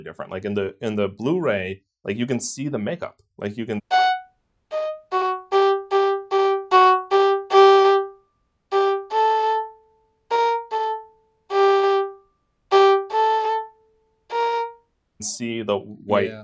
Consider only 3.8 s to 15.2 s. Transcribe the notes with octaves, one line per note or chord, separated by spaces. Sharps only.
F#5
D#5
F#4
G4
G4
G4
F#4
G4
G4
G4
A4
A#4
A4
G4
G4
A4
A#4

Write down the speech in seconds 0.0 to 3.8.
different. Like in the in the Blu-ray, like you can see the makeup, like you can